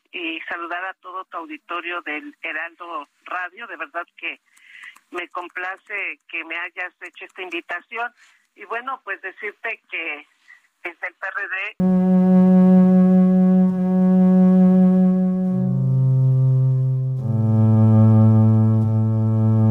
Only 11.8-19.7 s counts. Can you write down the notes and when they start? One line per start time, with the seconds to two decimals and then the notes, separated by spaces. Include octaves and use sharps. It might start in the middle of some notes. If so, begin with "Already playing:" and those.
Already playing: F#3
13.78 F#3
15.49 C3
17.21 A2
18.91 A2